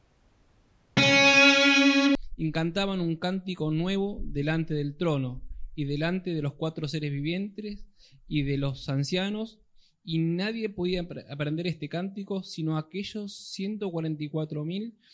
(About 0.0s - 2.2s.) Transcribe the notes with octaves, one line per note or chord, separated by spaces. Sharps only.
C#4